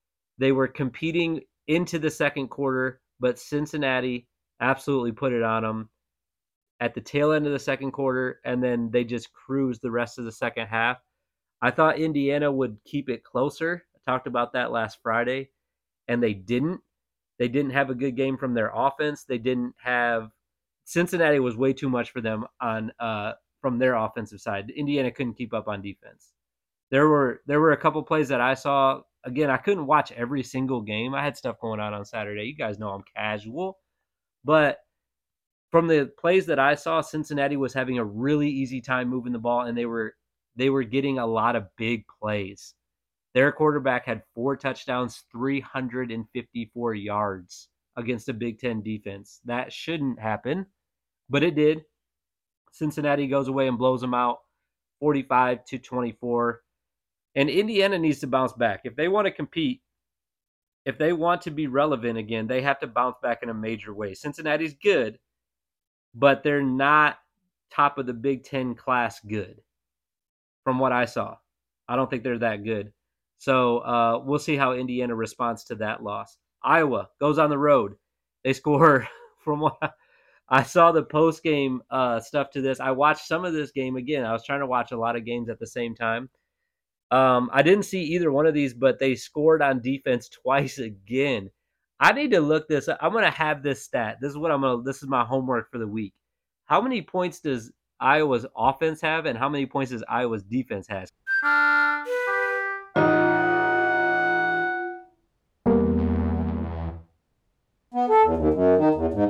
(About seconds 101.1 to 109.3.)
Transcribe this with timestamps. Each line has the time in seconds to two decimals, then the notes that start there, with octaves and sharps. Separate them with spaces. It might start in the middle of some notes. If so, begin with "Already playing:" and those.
101.28 G6
101.43 D4 F6
102.06 B4
102.28 G4
102.96 A1 D#4 F4 F#5
105.66 E2 G3 A#3 B3
107.94 B3
108.09 A4
108.24 E2
108.37 D#2
108.54 F#2
108.77 D#3
108.94 E2
109.14 G#2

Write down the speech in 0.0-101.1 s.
They were competing into the second quarter, but Cincinnati absolutely put it on them at the tail end of the second quarter, and then they just cruised the rest of the second half. I thought Indiana would keep it closer. I talked about that last Friday, and they didn't. They didn't have a good game from their offense. They didn't have Cincinnati was way too much for them on uh, from their offensive side. Indiana couldn't keep up on defense. There were there were a couple plays that I saw. Again, I couldn't watch every single game. I had stuff going on on Saturday. You guys know I'm casual, but from the plays that I saw, Cincinnati was having a really easy time moving the ball, and they were they were getting a lot of big plays. Their quarterback had four touchdowns, 354 yards against a Big Ten defense. That shouldn't happen, but it did. Cincinnati goes away and blows them out 45 to 24. And Indiana needs to bounce back. If they want to compete, if they want to be relevant again, they have to bounce back in a major way. Cincinnati's good, but they're not top of the Big Ten class good from what I saw. I don't think they're that good. So uh, we'll see how Indiana responds to that loss. Iowa goes on the road. They score from what I saw the post game uh, stuff to this. I watched some of this game again. I was trying to watch a lot of games at the same time. Um, I didn't see either one of these, but they scored on defense twice again. I need to look this up. I'm gonna have this stat. This is what I'm gonna. This is my homework for the week. How many points does Iowa's offense have, and how many points does Iowa's defense has?